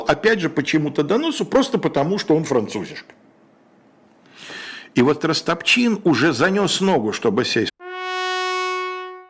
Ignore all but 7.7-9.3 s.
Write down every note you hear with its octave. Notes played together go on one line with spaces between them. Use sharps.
F#4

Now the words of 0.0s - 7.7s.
опять же, почему-то доносу, просто потому, что он французишка. И вот Ростопчин уже занес ногу, чтобы сесть